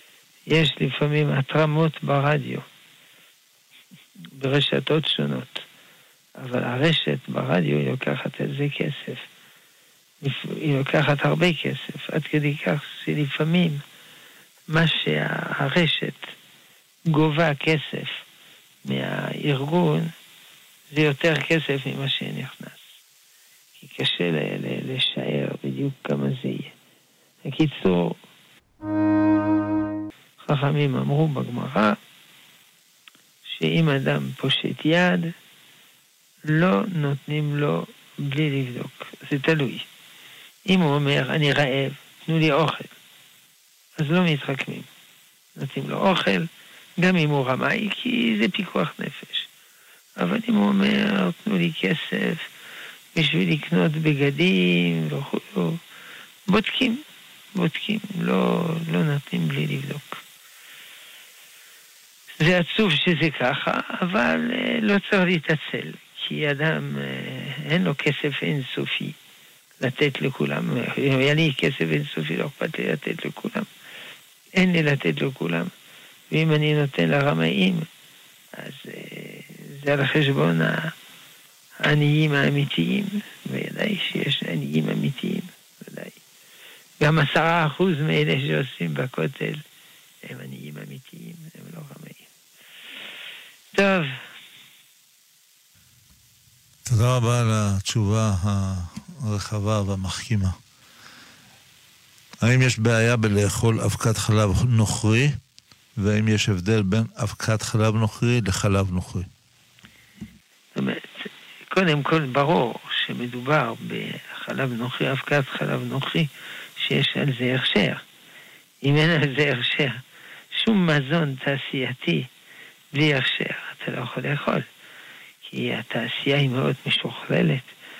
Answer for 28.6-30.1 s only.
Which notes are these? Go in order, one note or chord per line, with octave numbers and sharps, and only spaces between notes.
G#2 D#4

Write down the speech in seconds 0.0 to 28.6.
יש לפעמים התרמות ברדיו, ברשתות שונות, אבל הרשת ברדיו היא לוקחת על זה כסף. היא לוקחת הרבה כסף, עד כדי כך שלפעמים מה שהרשת גובה כסף מהארגון, זה יותר כסף ממה שנכנס. כי קשה לשער בדיוק כמה זה יהיה. בקיצור,